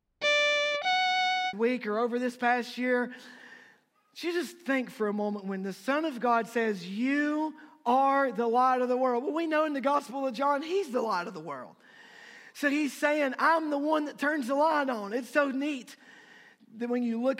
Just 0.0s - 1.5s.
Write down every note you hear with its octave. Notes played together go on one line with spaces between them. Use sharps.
D5
F#5